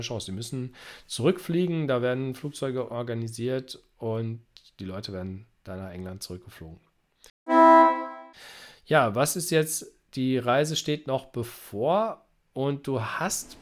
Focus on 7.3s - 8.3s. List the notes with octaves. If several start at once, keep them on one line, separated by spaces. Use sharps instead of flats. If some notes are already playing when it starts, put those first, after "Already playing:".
C4 E4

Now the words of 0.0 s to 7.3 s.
Chance. Die müssen zurückfliegen. Da werden Flugzeuge organisiert und die Leute werden da nach England zurückgeflogen.